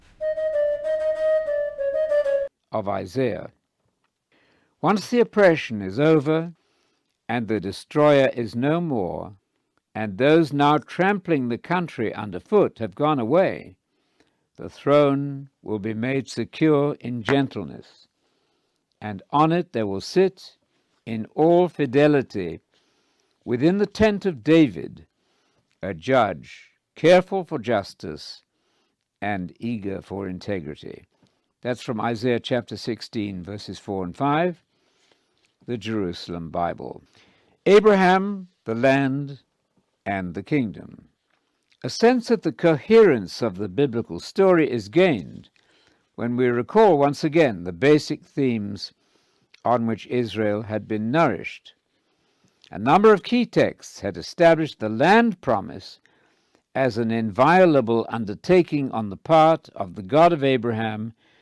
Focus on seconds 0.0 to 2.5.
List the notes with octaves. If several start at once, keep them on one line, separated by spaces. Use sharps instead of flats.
D#5
D#5
D5
D#5
D#5
D#5
D5
C#5
D#5
D5
C#5